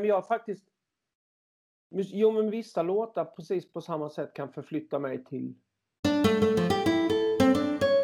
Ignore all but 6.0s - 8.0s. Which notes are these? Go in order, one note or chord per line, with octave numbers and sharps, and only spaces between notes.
D4
A3
A3
F3
G4
E4
A4
C4
D4
C#5